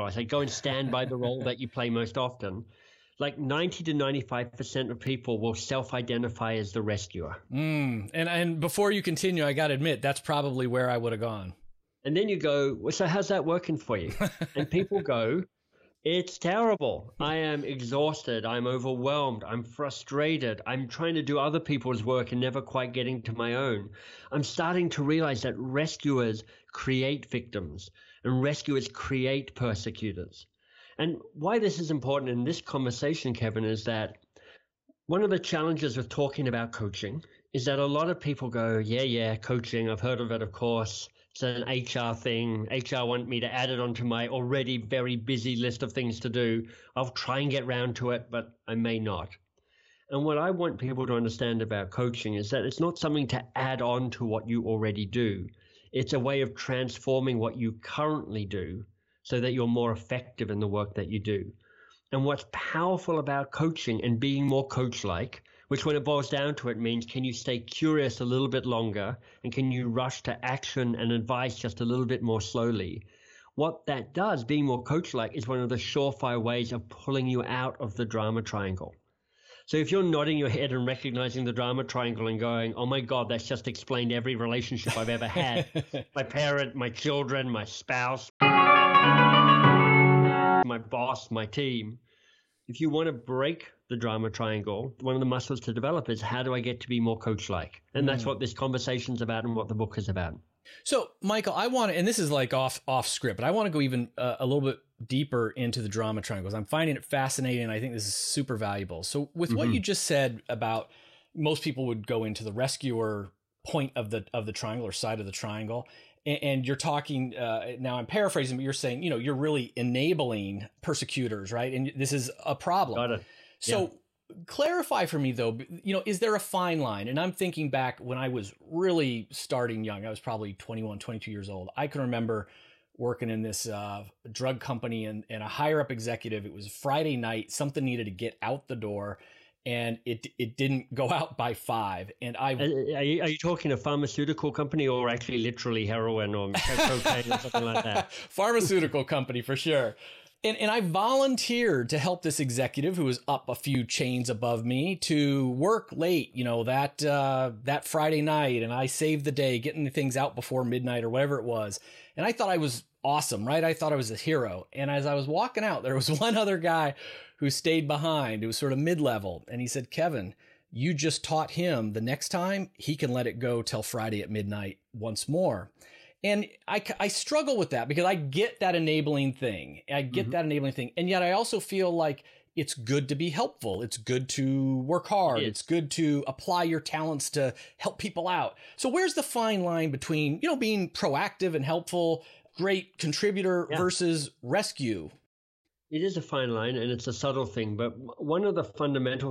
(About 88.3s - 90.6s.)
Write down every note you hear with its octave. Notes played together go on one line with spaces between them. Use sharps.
F#3 C#4 G#4
C#5
D5
C#5
C#5
D3 A3 C#4 B4
B4
D5
C#5
C#3 F#3 C#4 B4
A4
F#3 C#4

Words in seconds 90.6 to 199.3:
my boss, my team. If you want to break the drama triangle, one of the muscles to develop is how do I get to be more coach like? And that's hmm. what this conversation's about and what the book is about. So, Michael, I want to, and this is like off off script, but I want to go even uh, a little bit deeper into the drama triangles. I'm finding it fascinating. I think this is super valuable. So, with mm-hmm. what you just said about most people would go into the rescuer point of the of the triangle or side of the triangle, and, and you're talking uh, now. I'm paraphrasing, but you're saying you know you're really enabling persecutors, right? And this is a problem. So yeah. clarify for me though, you know, is there a fine line? And I'm thinking back when I was really starting young, I was probably 21, 22 years old. I can remember working in this uh, drug company and, and a higher up executive. It was Friday night. Something needed to get out the door and it it didn't go out by five. And I are you, are you, talking a pharmaceutical company or actually literally heroin or cocaine or something like that? Pharmaceutical company for sure. And, and I volunteered to help this executive who was up a few chains above me to work late, you know, that, uh, that Friday night. And I saved the day getting things out before midnight or whatever it was. And I thought I was awesome, right? I thought I was a hero. And as I was walking out, there was one other guy who stayed behind. It was sort of mid level. And he said, Kevin, you just taught him the next time he can let it go till Friday at midnight once more. And I, I struggle with that because I get that enabling thing. I get mm-hmm. that enabling thing. And yet I also feel like it's good to be helpful. It's good to work hard. It it's good to apply your talents to help people out. So where's the fine line between, you know, being proactive and helpful, great contributor yeah. versus rescue? It is a fine line and it's a subtle thing, but one of the fundamental